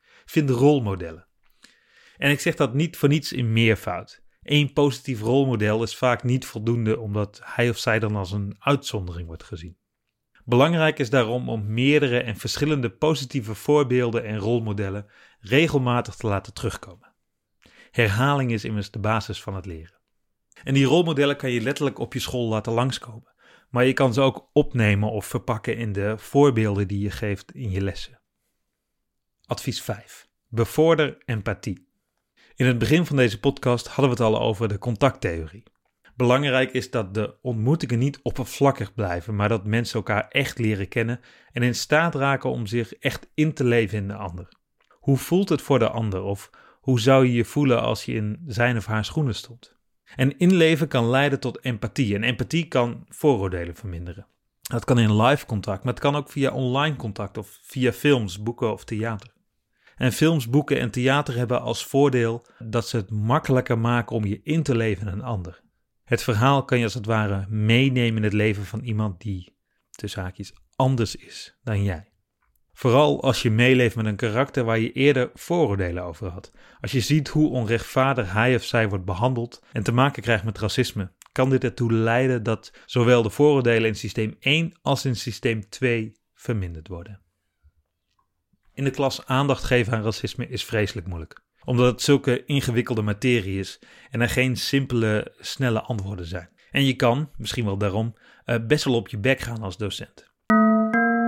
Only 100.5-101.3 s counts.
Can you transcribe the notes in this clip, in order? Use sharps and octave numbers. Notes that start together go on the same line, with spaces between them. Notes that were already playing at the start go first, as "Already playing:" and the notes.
Already playing: A3
A#3